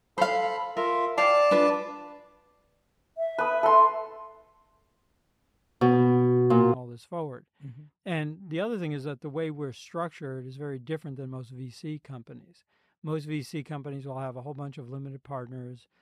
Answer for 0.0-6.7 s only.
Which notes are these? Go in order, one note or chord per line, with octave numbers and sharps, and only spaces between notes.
A4 C5 F5 B5
F4 A#4 E5
C5 D5 F5 G5 A5
D4 F4 B4
E5
B4 D#6
A4 C6
B2
A#2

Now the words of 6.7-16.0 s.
all this forward. Mm-hmm. And the other thing is that the way we're structured is very different than most VC companies. Most VC companies will have a whole bunch of limited partners